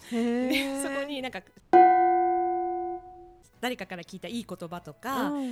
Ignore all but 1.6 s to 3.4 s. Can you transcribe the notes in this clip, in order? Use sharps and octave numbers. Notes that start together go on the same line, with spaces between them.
F4 F#5